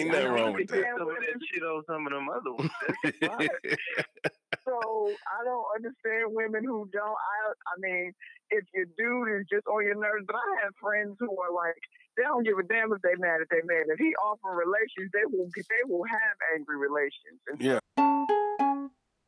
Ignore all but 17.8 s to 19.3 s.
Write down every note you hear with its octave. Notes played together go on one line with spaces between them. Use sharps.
C#4 A5
G#4
C#4 G#5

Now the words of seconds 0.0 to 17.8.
Ain't I nothing don't wrong with that. understand Some of women that shit on some of them other ones. So I don't understand women who don't. I I mean, if your dude is just on your nerves, but I have friends who are like, they don't give a damn if they mad if they mad. If he offer relations, they will they will have angry relations and Yeah.